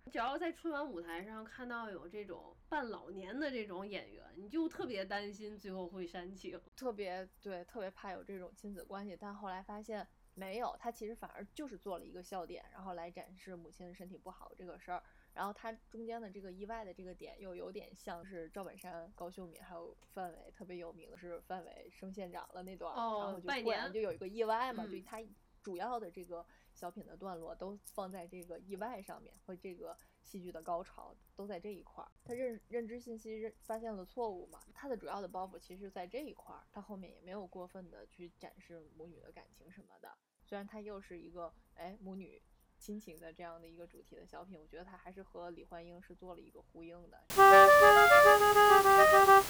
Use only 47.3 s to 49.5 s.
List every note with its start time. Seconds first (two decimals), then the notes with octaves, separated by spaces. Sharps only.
47.38 G4
47.52 D5
47.67 D5
47.82 G#4
47.96 F5
48.11 D5
48.25 G#4
48.40 G#4
48.55 G#4
48.69 G4
48.84 G4
48.99 D#5
49.13 G4
49.27 G4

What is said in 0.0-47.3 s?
只要在春晚舞台上看到有这种扮老年的这种演员，你就特别担心最后会煽情，特别对，特别怕有这种亲子关系。但后来发现。没有，他其实反而就是做了一个笑点，然后来展示母亲身体不好这个事儿。然后他中间的这个意外的这个点，又有点像是赵本山、高秀敏还有范伟特别有名的是范伟升县长了那段，然后就突然就有一个意外嘛，就他。主要的这个小品的段落都放在这个意外上面，和这个戏剧的高潮都在这一块儿。他认认知信息认发现了错误嘛？他的主要的包袱其实在这一块儿，他后面也没有过分的去展示母女的感情什么的。虽然他又是一个哎母女。亲情的这样的一个主题的小品，我觉得他还是和李焕英是做了一个呼应的。